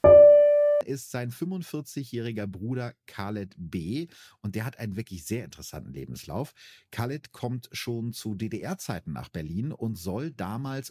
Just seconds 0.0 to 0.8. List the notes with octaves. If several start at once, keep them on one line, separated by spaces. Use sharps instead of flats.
D5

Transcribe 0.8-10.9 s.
ist sein 45-jähriger Bruder Khaled B. Und der hat einen wirklich sehr interessanten Lebenslauf. Khaled kommt schon zu DDR-Zeiten nach Berlin und soll damals